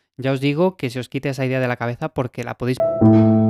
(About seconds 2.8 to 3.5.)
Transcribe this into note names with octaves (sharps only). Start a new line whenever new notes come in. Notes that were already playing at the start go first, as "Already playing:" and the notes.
Already playing: E5
A2 A3 E4